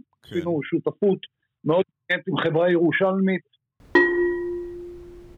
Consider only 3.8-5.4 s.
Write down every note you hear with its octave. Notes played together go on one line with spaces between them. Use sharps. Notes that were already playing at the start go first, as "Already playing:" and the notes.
F4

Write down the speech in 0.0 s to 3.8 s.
כן. עשינו שותפות מאוד מעניינת עם חברה ירושלמית